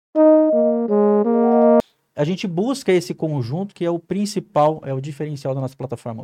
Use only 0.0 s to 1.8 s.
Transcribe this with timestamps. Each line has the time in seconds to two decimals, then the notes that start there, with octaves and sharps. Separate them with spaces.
0.16 D#4 D#5
0.53 A#3
0.88 G#3 C#5
1.25 A#3 G#4
1.34 D#5
1.43 F#5
1.52 D#5
1.62 D#5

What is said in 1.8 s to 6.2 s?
A gente busca esse conjunto que é o principal, é o diferencial da nossa plataforma